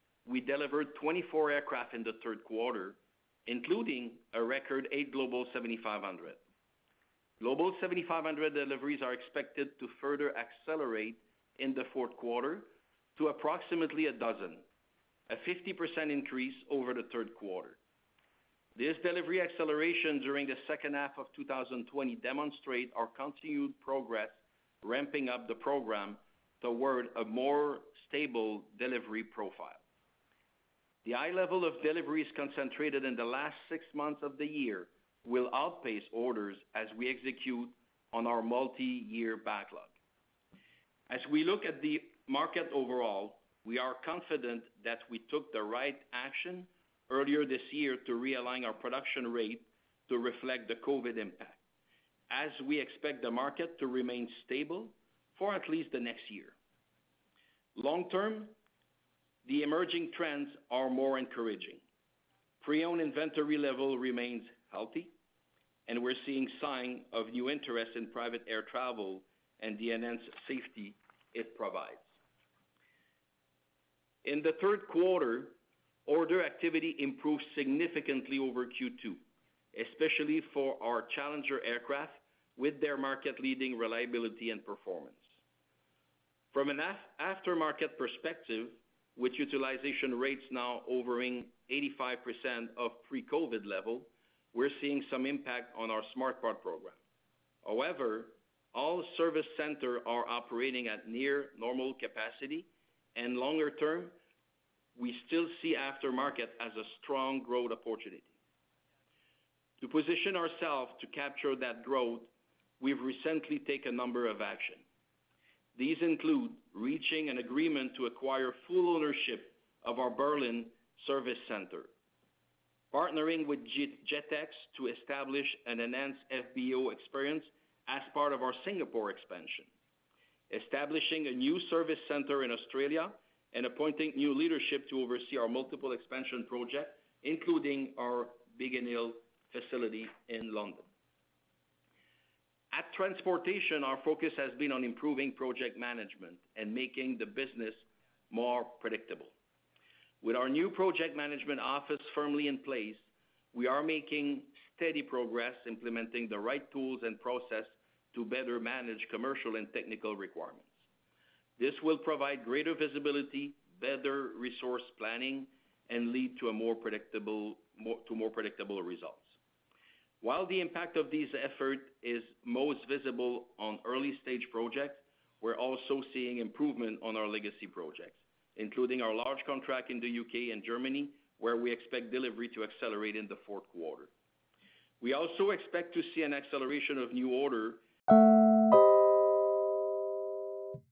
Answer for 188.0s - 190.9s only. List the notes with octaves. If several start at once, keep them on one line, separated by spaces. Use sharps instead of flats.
A3 E5 F#5
G4 C5 D#5 B5